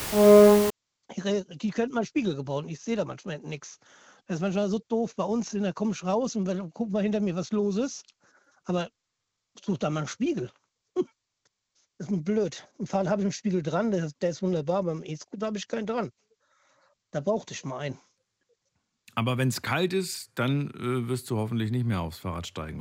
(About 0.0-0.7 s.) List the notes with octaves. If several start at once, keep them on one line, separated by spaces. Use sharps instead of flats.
G#3